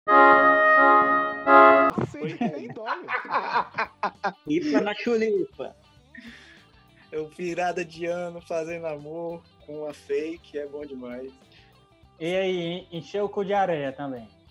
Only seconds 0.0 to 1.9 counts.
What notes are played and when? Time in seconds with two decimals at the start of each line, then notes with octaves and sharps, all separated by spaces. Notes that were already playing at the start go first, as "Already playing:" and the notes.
0.08 C#4 F4 G#4 D#5
0.77 C#4 F4 G#4
1.46 C#4 F4 G#4 E5